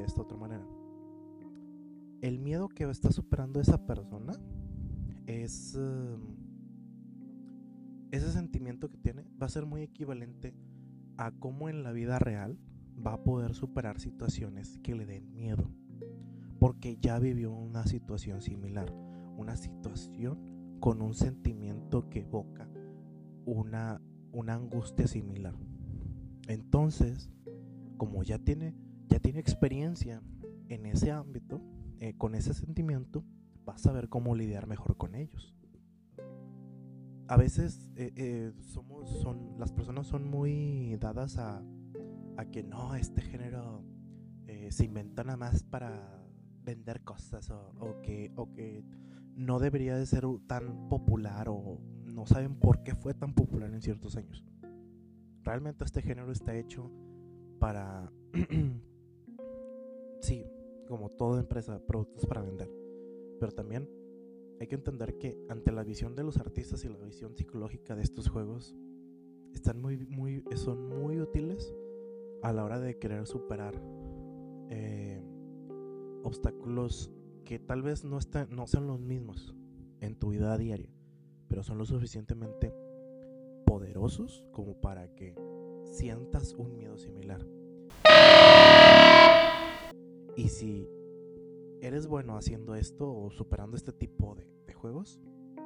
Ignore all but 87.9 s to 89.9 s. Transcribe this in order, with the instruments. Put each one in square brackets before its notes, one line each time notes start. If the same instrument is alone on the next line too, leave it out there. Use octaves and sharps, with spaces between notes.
[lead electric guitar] E4 D#5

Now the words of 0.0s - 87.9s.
esta otra manera. El miedo que está superando esa persona es... Um, ese sentimiento que tiene va a ser muy equivalente a cómo en la vida real va a poder superar situaciones que le den miedo. Porque ya vivió una situación similar. Una situación con un sentimiento que evoca una, una angustia similar. Entonces, como ya tiene, ya tiene experiencia en ese ámbito, eh, con ese sentimiento, va a saber cómo lidiar mejor con ellos a veces eh, eh, somos, son, las personas son muy dadas a, que no, este género eh, se inventa nada más para vender cosas o, que, o que no debería de ser tan popular o no saben por qué fue tan popular en ciertos años. Realmente este género está hecho para, sí, como toda empresa, productos para vender, pero también hay que entender que ante la visión de los artistas y la visión psicológica de estos juegos, están muy, muy, son muy útiles a la hora de querer superar eh, obstáculos que tal vez no, están, no sean los mismos en tu vida diaria, pero son lo suficientemente poderosos como para que sientas un miedo similar.